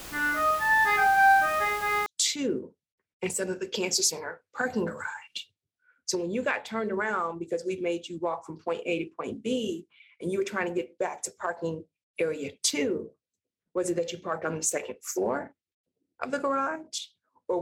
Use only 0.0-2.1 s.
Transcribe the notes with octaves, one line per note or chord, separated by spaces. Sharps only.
D4
D#5
A5
G#4
G5
G5
D#5
G#4
G#4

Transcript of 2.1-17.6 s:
two instead of the cancer center parking garage. So when you got turned around because we made you walk from point A to point B and you were trying to get back to parking area two, was it that you parked on the second floor of the garage or